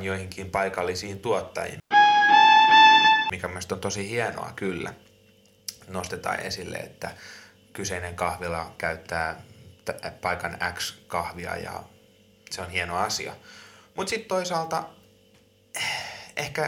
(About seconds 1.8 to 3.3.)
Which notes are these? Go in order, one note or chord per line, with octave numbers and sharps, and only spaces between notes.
G#5
A5
A5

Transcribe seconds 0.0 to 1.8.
joihinkin paikallisiin tuottajiin,